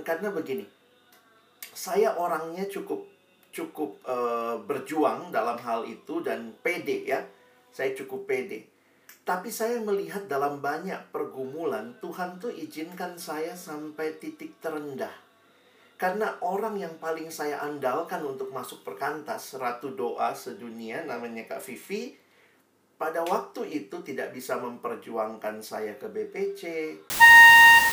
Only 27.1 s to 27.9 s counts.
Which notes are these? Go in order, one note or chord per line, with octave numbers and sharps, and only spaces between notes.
A#5